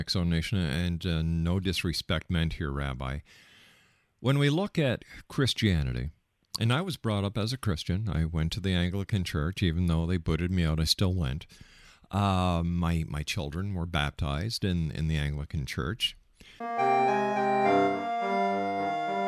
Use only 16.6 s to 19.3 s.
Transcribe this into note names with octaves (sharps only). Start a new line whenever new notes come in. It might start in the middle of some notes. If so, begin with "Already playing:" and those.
Already playing: A#3
C3 G5
G#3 G#5
C3 G5
G2 F5
A#3
G3
G2
D#3
G3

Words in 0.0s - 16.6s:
X Zone Nation, and uh, no disrespect meant here, Rabbi. When we look at Christianity, and I was brought up as a Christian, I went to the Anglican Church, even though they booted me out, I still went. Uh, my my children were baptized in in the Anglican Church.